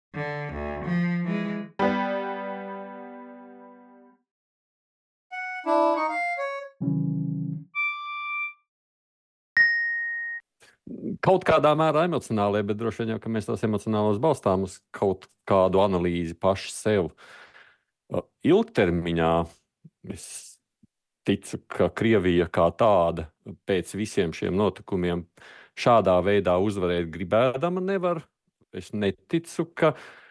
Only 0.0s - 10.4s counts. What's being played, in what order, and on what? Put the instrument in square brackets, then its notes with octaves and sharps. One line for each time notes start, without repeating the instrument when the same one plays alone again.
[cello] D3
D2
F3
E3 G#3
[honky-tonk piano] G3 B3
[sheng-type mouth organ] F#5
D4 E4
D#4 C#6
F5
C#5
[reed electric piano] C3 D#3 E3 F#3 C#4
[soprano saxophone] D6
[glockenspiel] A#6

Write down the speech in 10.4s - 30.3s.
kaut kādā mērā emocionālie, bet droši vien jau, ka mēs tos emocionālos balstām uz kaut kādu analīzi paši sev. Ilgtermiņā es ticu, ka Krievija kā tāda pēc visiem šiem notikumiem šādā veidā uzvarēt gribēdama nevar. Es neticu, ka,